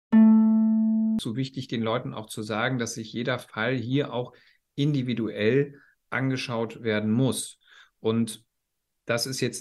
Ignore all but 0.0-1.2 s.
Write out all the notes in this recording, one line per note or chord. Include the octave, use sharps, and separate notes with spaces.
A3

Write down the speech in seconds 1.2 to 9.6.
so wichtig, den Leuten auch zu sagen, dass sich jeder Fall hier auch individuell angeschaut werden muss. Und das ist jetzt